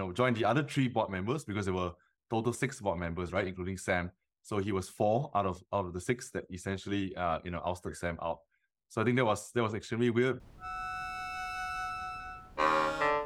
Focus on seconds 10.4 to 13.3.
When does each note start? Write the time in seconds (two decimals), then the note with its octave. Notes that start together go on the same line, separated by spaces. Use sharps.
10.61 F#5 E6
12.58 D#2 D#3 C#4 D#4
13.00 D3